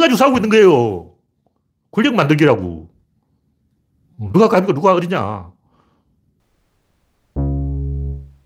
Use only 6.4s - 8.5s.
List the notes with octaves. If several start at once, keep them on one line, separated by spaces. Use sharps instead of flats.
C#2 C#3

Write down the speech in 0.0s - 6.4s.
가지고 싸우고 있는 거예요. 권력 만들기라고. 누가 가고 누가 어리냐?